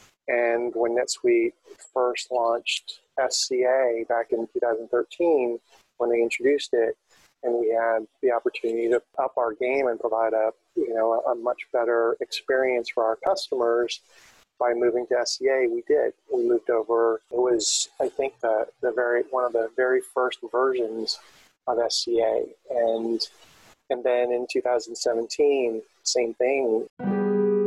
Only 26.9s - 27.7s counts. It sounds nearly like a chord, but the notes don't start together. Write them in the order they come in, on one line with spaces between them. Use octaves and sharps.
B3 G3 G4 G#4